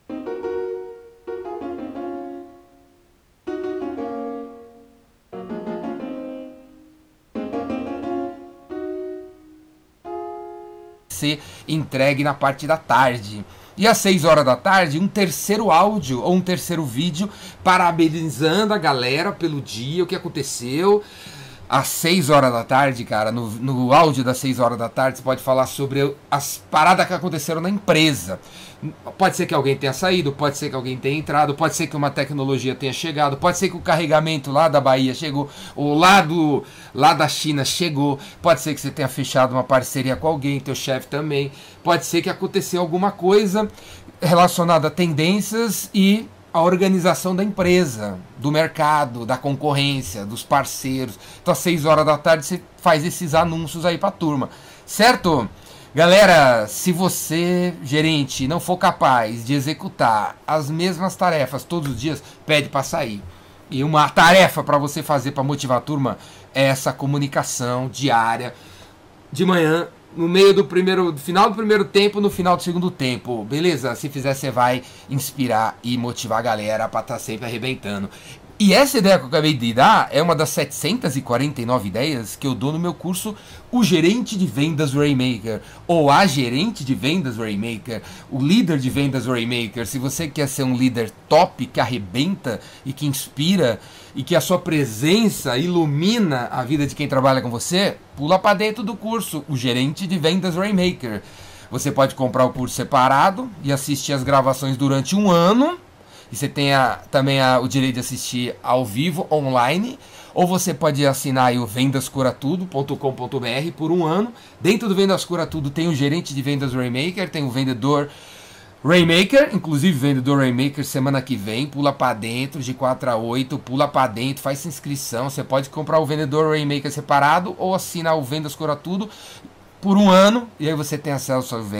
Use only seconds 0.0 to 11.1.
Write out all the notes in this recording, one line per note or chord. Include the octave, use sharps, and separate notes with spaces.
C4 D#4
F#4 A#4
F#4 A#4
F#4 A#4
F4 G#4
C#4 F4
C4 D#4
C#4 F4
D#4 F#4
D#4 F#4
C#4 F4
A#3 C#4
F#3 A#3
F3 G#3
F3 G#3
C#4 F4
C4 D#4
G#3 C4
A#3 C#4
C4 D#4
C#4 F4
C#4 F4
D#4 F#4
F4 G#4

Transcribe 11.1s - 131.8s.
ser entregue na parte da tarde. E às 6 horas da tarde, um terceiro áudio ou um terceiro vídeo parabenizando a galera pelo dia, o que aconteceu às 6 horas da tarde, cara, no, no áudio das 6 horas da tarde, você pode falar sobre as paradas que aconteceram na empresa. Pode ser que alguém tenha saído, pode ser que alguém tenha entrado, pode ser que uma tecnologia tenha chegado, pode ser que o carregamento lá da Bahia chegou, ou lá, do, lá da China chegou, pode ser que você tenha fechado uma parceria com alguém, teu chefe também, pode ser que aconteceu alguma coisa relacionada a tendências e a organização da empresa, do mercado, da concorrência, dos parceiros. Então, às 6 horas da tarde, você faz esses anúncios aí para a turma, certo? Galera, se você, gerente, não for capaz de executar as mesmas tarefas todos os dias, pede para sair. E uma tarefa para você fazer para motivar a turma é essa comunicação diária de manhã no meio do primeiro, final do primeiro tempo, no final do segundo tempo. Beleza? Se fizer, você vai inspirar e motivar a galera para estar tá sempre arrebentando. E essa ideia que eu acabei de dar é uma das 749 ideias que eu dou no meu curso O Gerente de Vendas Raymaker, ou a Gerente de Vendas Raymaker, o líder de vendas Raymaker. Se você quer ser um líder top, que arrebenta e que inspira e que a sua presença ilumina a vida de quem trabalha com você, pula para dentro do curso O Gerente de Vendas Raymaker. Você pode comprar o curso separado e assistir as gravações durante um ano e você tem a, também a, o direito de assistir ao vivo, online. Ou você pode assinar o vendascuratudo.com.br por um ano. Dentro do Vendas Cura Tudo tem o gerente de vendas Raymaker, tem o vendedor Raymaker, inclusive vendedor Raymaker semana que vem, pula para dentro de 4 a 8, pula para dentro, faz inscrição, você pode comprar o vendedor Raymaker separado ou assinar o Vendas Cura Tudo por um ano, e aí você tem acesso